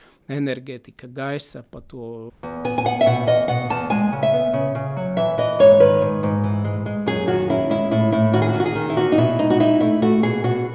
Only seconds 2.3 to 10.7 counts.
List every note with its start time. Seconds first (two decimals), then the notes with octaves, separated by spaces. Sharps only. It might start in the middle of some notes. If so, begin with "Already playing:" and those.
2.43 E2
2.65 B3 G#5
2.78 G#5
2.85 B3 F#5
3.01 E5
3.06 B2 F#5
3.27 E2 D#5
3.48 B2 F#5
3.70 E2 A5
3.90 G#3 G#5
4.12 C#3
4.23 E5
4.33 B3
4.53 C#3
4.75 C#3
4.96 F#3
5.17 E3 E5
5.38 E3 D#5
5.59 G#2 C#5
5.80 D#3 B4
6.02 G#2
6.23 G#2
6.44 E3
6.64 G#3
6.86 G#3
7.06 F#2 G#4
7.28 D#3 F#4
7.50 C#4 E4
7.70 G#3 E4
7.91 A2 E4
8.12 A2 E4
8.33 D#3 F#4
8.42 G#4
8.49 F#4
8.54 D#3
8.60 F#4
8.65 G#4
8.75 D#3
8.89 E4
8.96 E2 F#4
9.12 D#4
9.18 B2 E4
9.39 G#3 D#4
9.50 F#4
9.60 D#4 E4
9.81 A3 E4
10.02 A3 F#4
10.23 B2 G#4
10.44 B2 F#4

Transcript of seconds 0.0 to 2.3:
enerģētika gaisa pa to